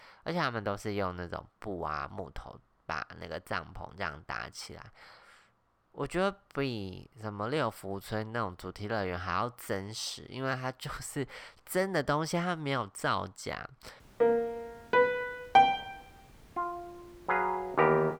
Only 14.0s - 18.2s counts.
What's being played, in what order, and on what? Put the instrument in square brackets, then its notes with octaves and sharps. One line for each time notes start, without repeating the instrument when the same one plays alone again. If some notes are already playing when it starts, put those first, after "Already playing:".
[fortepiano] A#3
B4
G5
[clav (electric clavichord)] F4
F#3 G#4 B4 F5
D#2 E3 B3 G4 A#4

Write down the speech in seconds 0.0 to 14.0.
而且他们都是用那种布啊、木头把那个帐篷这样搭起来。我觉得比什么六福村那种主题乐园还要真实，因为它就是真的东西，它没有造假，